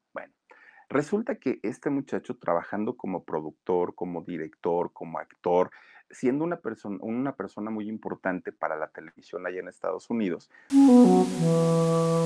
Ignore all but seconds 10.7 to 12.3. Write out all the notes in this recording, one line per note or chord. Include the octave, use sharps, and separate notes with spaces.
C#4
B3
F#3
E3